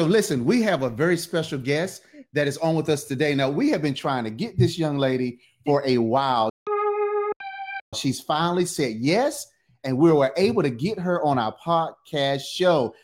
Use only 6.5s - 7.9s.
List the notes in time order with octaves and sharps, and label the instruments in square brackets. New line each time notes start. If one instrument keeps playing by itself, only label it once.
[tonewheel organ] G#4
G5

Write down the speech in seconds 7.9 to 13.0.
She's finally said yes, and we were able to get her on our podcast show.